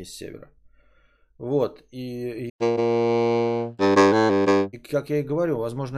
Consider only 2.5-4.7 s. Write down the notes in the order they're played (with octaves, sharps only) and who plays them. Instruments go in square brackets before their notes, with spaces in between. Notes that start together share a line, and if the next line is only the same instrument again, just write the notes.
[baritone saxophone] A#2
A#2
G2
G2
A2
G2
G2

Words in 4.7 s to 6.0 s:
и как я и говорю, возможно,